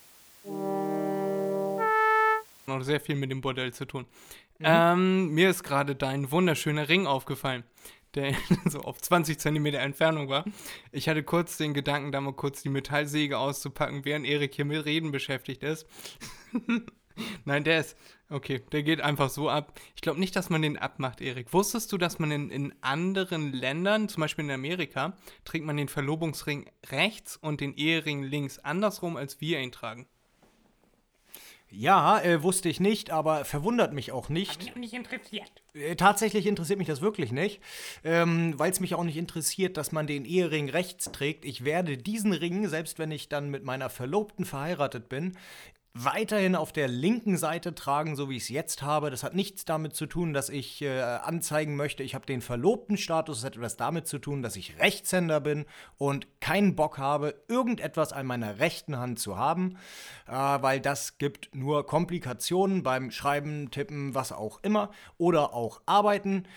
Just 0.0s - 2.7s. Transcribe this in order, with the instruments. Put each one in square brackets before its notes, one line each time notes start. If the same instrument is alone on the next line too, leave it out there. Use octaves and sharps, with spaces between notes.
[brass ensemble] D#3 G3
[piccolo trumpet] A4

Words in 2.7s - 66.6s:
noch sehr viel mit dem Bordell zu tun. Ähm, mir ist gerade dein wunderschöner Ring aufgefallen, der so auf 20 Zentimeter Entfernung war. Ich hatte kurz den Gedanken, da mal kurz die Metallsäge auszupacken, während Erik hier mit Reden beschäftigt ist. Nein, der ist, okay, der geht einfach so ab. Ich glaube nicht, dass man den abmacht, Erik. Wusstest du, dass man in, in anderen Ländern, zum Beispiel in Amerika, trägt man den Verlobungsring rechts und den Ehering links andersrum, als wir ihn tragen? Ja, äh, wusste ich nicht, aber verwundert mich auch nicht. mich auch nicht interessiert. Äh, tatsächlich interessiert mich das wirklich nicht, ähm, weil es mich auch nicht interessiert, dass man den Ehering rechts trägt. Ich werde diesen Ring, selbst wenn ich dann mit meiner Verlobten verheiratet bin, weiterhin auf der linken Seite tragen, so wie ich es jetzt habe. Das hat nichts damit zu tun, dass ich äh, anzeigen möchte, ich habe den verlobten Status. Das hat etwas damit zu tun, dass ich Rechtshänder bin und keinen Bock habe, irgendetwas an meiner rechten Hand zu haben, äh, weil das gibt nur Komplikationen beim Schreiben, Tippen, was auch immer oder auch Arbeiten.